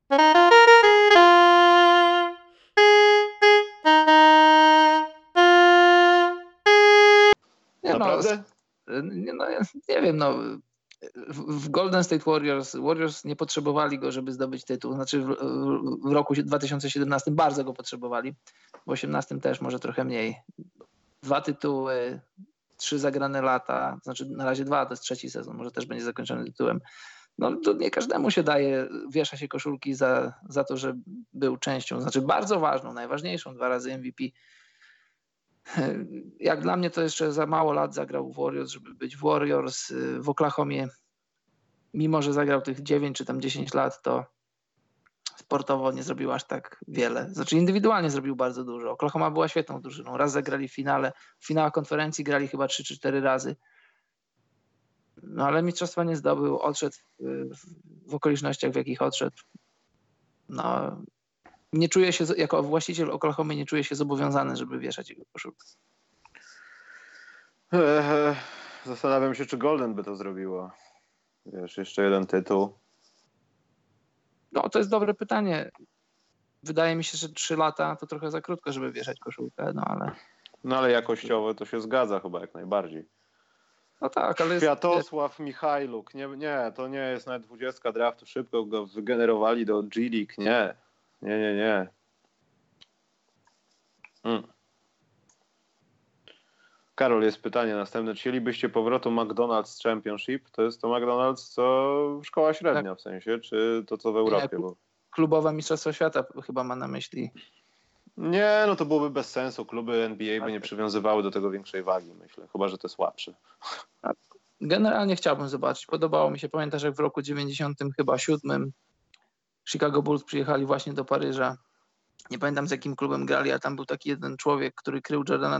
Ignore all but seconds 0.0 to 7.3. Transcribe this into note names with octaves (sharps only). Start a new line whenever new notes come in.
C#4
D#4
F4
A#4
A#4
G#4
G#4
F4
G#4
G#4
D#4
D#4
F4
G#4